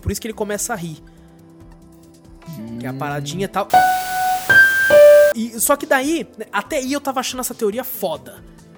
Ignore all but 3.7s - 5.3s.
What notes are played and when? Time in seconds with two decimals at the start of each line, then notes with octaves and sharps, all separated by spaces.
3.74 F#5
4.50 G6
4.90 D5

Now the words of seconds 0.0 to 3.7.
Por isso que ele começa a rir. Que é a paradinha e tal.